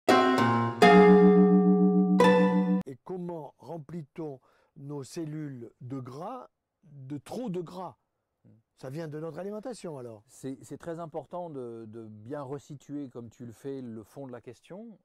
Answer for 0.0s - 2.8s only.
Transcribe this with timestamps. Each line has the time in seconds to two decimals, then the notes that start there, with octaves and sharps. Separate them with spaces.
0.09 C4 F#4 E5
0.38 A#2
0.82 F#3 D4 G#4 F5 G#5
2.20 B4 A5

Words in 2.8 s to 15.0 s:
Et comment remplit-on nos cellules de gras De trop de gras? Ça vient de notre alimentation alors C'est très important de, bien resituer, comme tu le fais, le fond de la question.